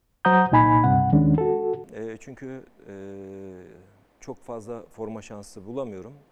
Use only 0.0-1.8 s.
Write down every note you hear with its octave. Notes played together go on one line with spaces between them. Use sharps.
F#3 C5 F#5 A#5 D#6 G6
C2 A#2 D#4 G#5 B5
C#2 G2 C3 F#5
D#2 D#3 G#3 C#4 D4
F#4 A4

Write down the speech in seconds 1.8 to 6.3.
E, çünkü e, çok fazla forma şansı bulamıyorum.